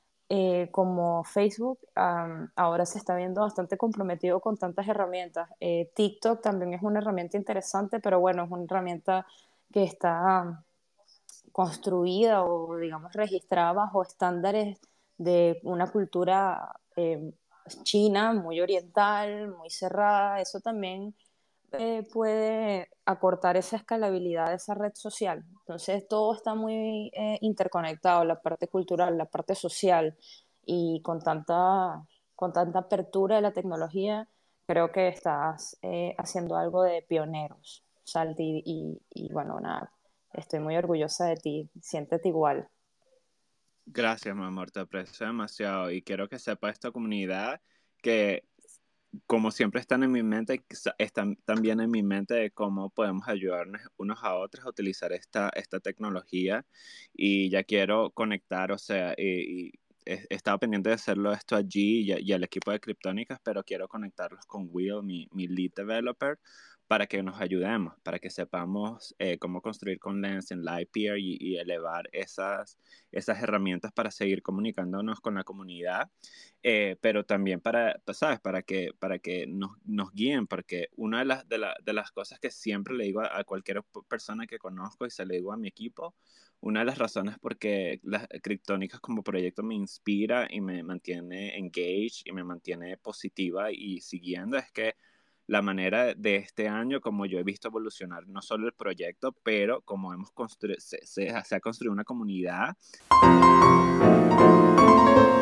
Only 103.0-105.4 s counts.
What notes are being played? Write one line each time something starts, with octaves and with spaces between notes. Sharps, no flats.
C6
C2 C3 F3 A#5
C6
C2 C3 F3 C#6
A#2 F3 A3 D#4 F#4
A#5
A#2 F3 A3 D#4 F#4 C6
A#2 A3 C4 C#6
C6
A#5
C#5
A#2 A3 C4 C5